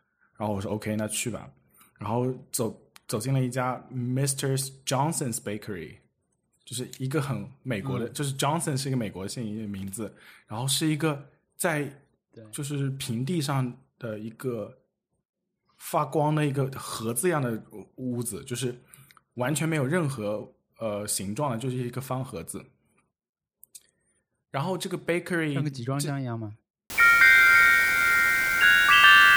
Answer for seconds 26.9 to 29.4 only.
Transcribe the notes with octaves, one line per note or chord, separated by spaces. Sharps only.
F6 A#6 C#7 D7
F#6 G6 A#6 C7
C#7
F#6 G#6 F7
D6 G#6 B6 E7 F7 G7
D6 G6 A6 F7 G7